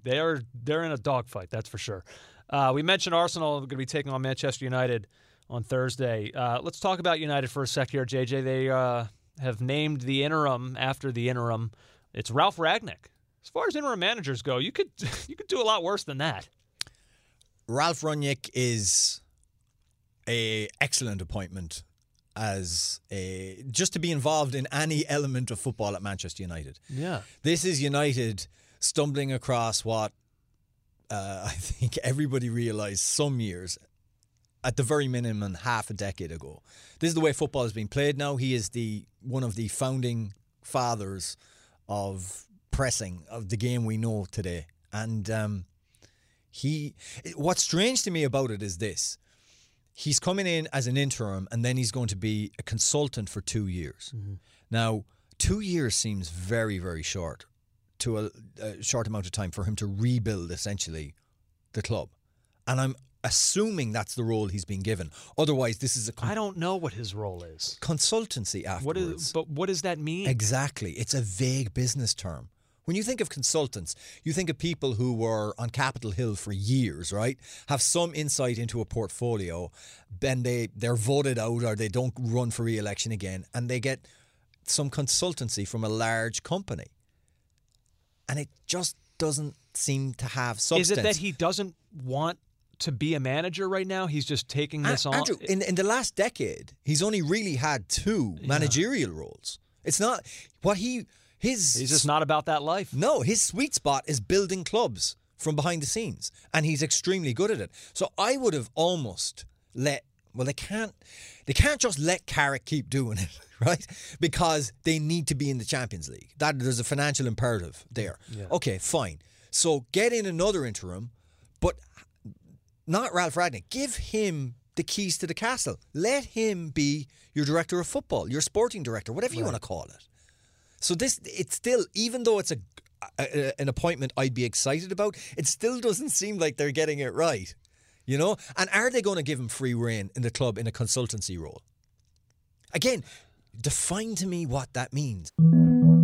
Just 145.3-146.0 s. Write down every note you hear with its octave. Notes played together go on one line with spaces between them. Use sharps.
E3
B3
B3
E3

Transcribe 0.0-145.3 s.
They are they're in a dogfight, that's for sure. Uh, we mentioned Arsenal going to be taking on Manchester United on Thursday. Uh, let's talk about United for a sec here, JJ. They uh, have named the interim after the interim. It's Ralf Rangnick. As far as interim managers go, you could you could do a lot worse than that. Ralf Rangnick is a excellent appointment as a just to be involved in any element of football at Manchester United. Yeah. This is United stumbling across what uh, I think everybody realised some years, at the very minimum, half a decade ago. This is the way football is being played now. He is the one of the founding fathers of pressing of the game we know today, and um, he. What's strange to me about it is this: he's coming in as an interim, and then he's going to be a consultant for two years. Now, two years seems very, very short to a, a short amount of time for him to rebuild essentially the club. And I'm assuming that's the role he's been given. Otherwise, this is a con- I don't know what his role is. consultancy afterwards. is? But what does that mean? Exactly. It's a vague business term. When you think of consultants, you think of people who were on Capitol Hill for years, right? Have some insight into a portfolio, then they, they're voted out or they don't run for re election again, and they get some consultancy from a large company. And it just doesn't seem to have substance. Is it that he doesn't want to be a manager right now? He's just taking this An- on. Andrew, in, in the last decade, he's only really had two managerial roles. It's not what he his He's just not about that life. no his sweet spot is building clubs from behind the scenes, and he's extremely good at it. So I would have almost let well they can't they can't just let Carrick keep doing it right because they need to be in the Champions League. That there's a financial imperative there. Okay, fine. So get in another interim, but not Ralf Rangnick. Give him the keys to the castle. Let him be your director of football, your sporting director, whatever you want to call it. So this, it's still, even though it's a, a an appointment I'd be excited about, it still doesn't seem like they're getting it right. You know, and are they going to give him free reign in the club in a consultancy role? Again, define to me what that means.